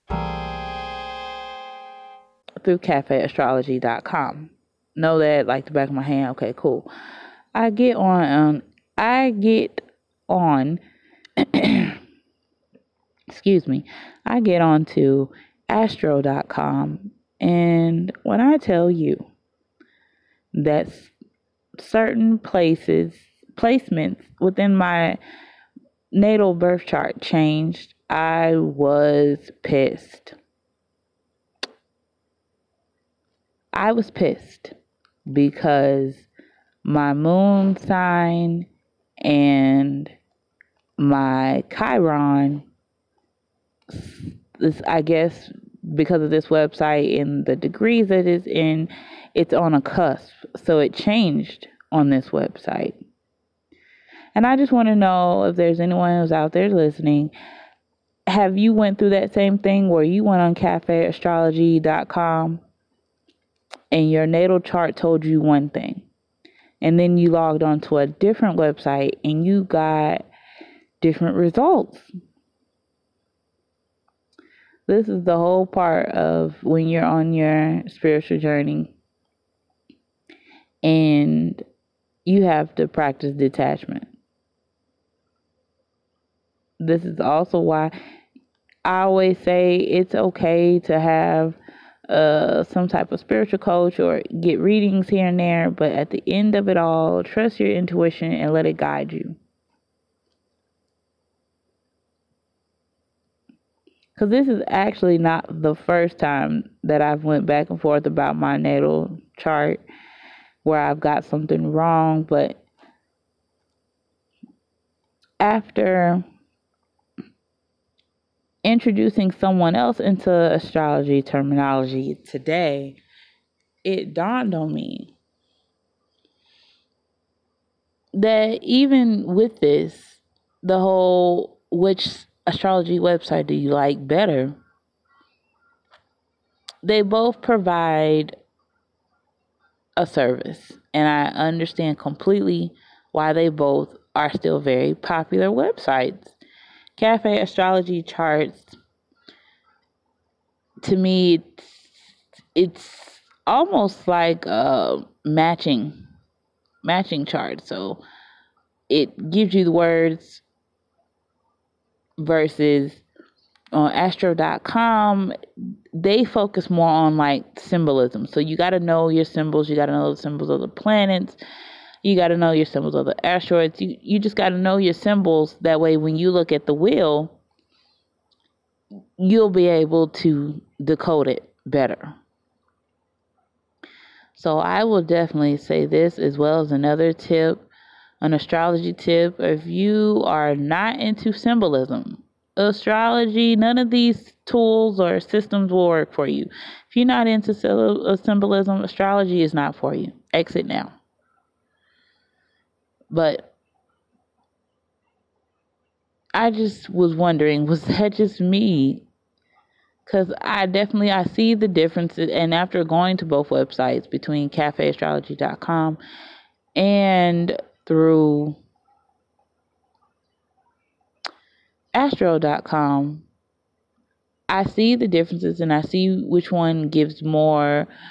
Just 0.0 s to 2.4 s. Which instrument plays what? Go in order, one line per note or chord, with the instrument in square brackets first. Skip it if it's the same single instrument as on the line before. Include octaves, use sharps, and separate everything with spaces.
[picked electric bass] B1 E3 [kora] G3 A3 A#3 [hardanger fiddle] G#4 C5 [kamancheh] G5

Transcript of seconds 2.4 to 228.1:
through cafeastrology.com. Know that like the back of my hand. Okay, cool. I get on um, I get on excuse me. I get on to astro.com and when I tell you that's certain places, placements within my natal birth chart changed, I was pissed. I was pissed because my moon sign and my Chiron, I guess, because of this website and the degrees that it's in, it's on a cusp. So it changed on this website. And I just want to know if there's anyone who's out there listening. Have you went through that same thing where you went on cafeastrology.com and your natal chart told you one thing and then you logged on to a different website and you got different results? This is the whole part of when you're on your spiritual journey and you have to practice detachment. This is also why I always say it's okay to have uh, some type of spiritual coach or get readings here and there, but at the end of it all, trust your intuition and let it guide you. Because this is actually not the first time that I've went back and forth about my natal chart where I've got something wrong, but after introducing someone else into astrology terminology today, it dawned on me that even with this, the whole which astrology website do you like better, they both provide a service. And I understand completely why they both are still very popular websites. Cafe Astrology Charts, to me, it's, it's almost like a matching matching chart. So it gives you the words versus on astro.com they focus more on like symbolism. So you got to know your symbols you got to know the symbols of the planets you got to know your symbols of the asteroids. You, you just got to know your symbols. That way when you look at the wheel you'll be able to decode it better. So i will definitely say this as well as another tip an astrology tip if you are not into symbolism astrology, none of these tools or systems will work for you. If you're not into uh, symbolism, astrology is not for you. Exit now. But I just was wondering, was that just me? Cause I definitely I see the differences, and after going to both websites between CafeAstrology.com and through Astro.com, I see the differences and I see which one gives more